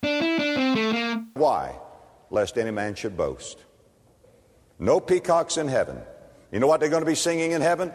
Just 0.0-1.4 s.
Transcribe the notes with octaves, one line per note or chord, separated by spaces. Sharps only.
D4
E4
D4
C4
A3
A#3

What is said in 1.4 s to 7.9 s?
Why? Lest any man should boast. No peacocks in heaven. You know what they're going to be singing in heaven?